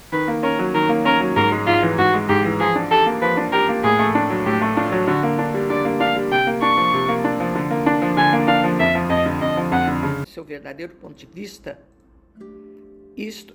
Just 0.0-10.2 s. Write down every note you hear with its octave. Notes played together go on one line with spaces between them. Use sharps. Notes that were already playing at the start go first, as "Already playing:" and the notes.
D#3 B4
A#3
C#4 A#4
F#3
D#3 A#4
A#3
C#4 A#4
F#3
G#2 A#4
G#3
G#2 F4
E3
G#2 F#4
G#3
G#2 G4
E3
F3 G#4
D4
G4 A4
A#3
F3 B4
D4
G4 A#4
A#3
A2 G#4
A3
D4
F#3
A2 G4
A3
D4 F4
F#3
D3 F#4
A#3
D4
G3
D3 D5
A#3
D4 F5
G3
C3 G5
A#3
D4 C#6
F3
C3
A#3
D4
F3
D3
A#3
D4
F3
D3 G#5
A#3
D4 F5
F3
F2 E5
F3
F2 D#5
D3
F2 D#5
F3
F2 F#5
D3
C#3